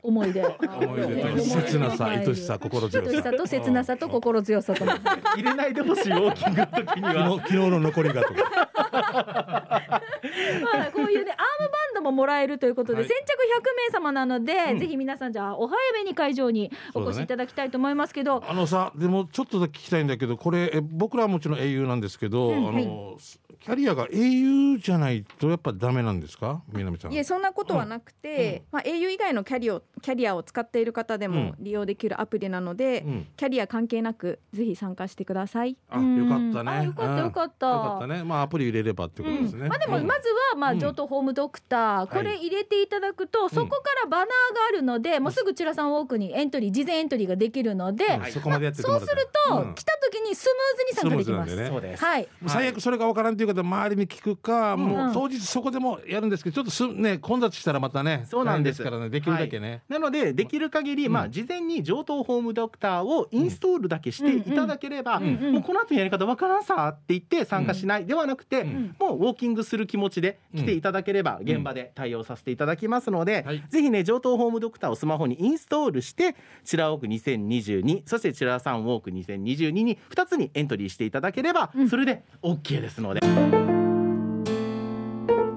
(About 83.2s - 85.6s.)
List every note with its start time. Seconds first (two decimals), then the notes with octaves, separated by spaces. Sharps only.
83.22 A2 F3 A3 D#4 F4
83.37 D4
83.53 A4
83.68 F4
84.46 A#2 A3 C4 F4
85.29 A#4
85.38 A4